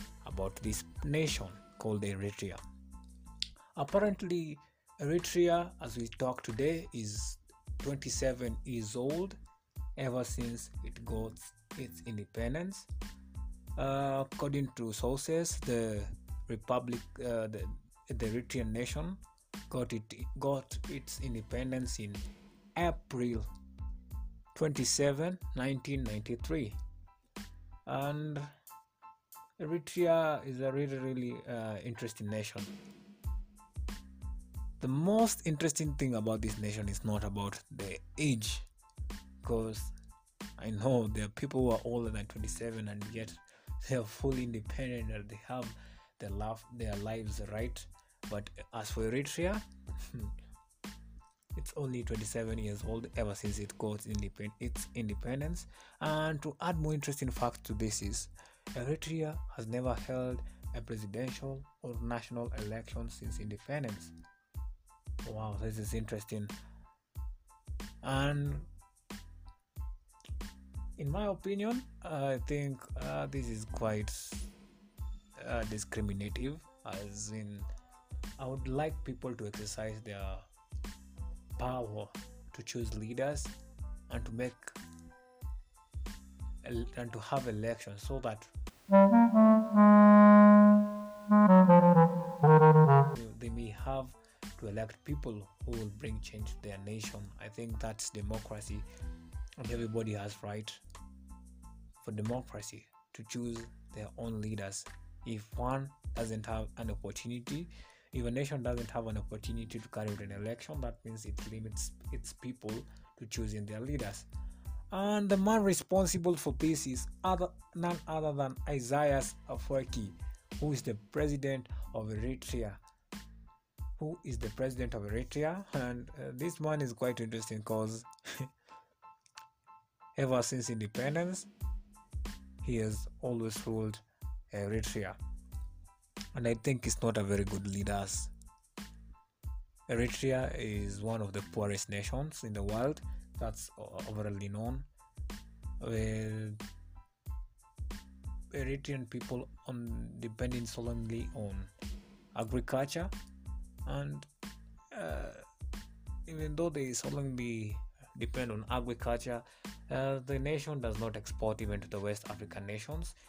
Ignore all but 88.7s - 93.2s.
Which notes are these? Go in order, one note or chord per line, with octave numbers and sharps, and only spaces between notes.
G3
A#3
A3
G#3
G#3
F#3
F3
F3
E3
D3
D#3
D#3
D#3
C#3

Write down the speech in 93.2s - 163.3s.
they may have to elect people who will bring change to their nation. I think that's democracy, and everybody has right for democracy to choose their own leaders. If one doesn't have an opportunity if a nation doesn't have an opportunity to carry out an election that means it limits its people to choosing their leaders. And the man responsible for this is other, none other than Isaiah Afwerki, who is the president of Eritrea. Who is the president of Eritrea? And uh, this one is quite interesting because ever since independence, he has always ruled Eritrea. And I think he's not a very good leader. Eritrea is one of the poorest nations in the world. That's overly known. With Eritrean people on depending solely on agriculture, and uh, even though they solely depend on agriculture, uh, the nation does not export even to the West African nations.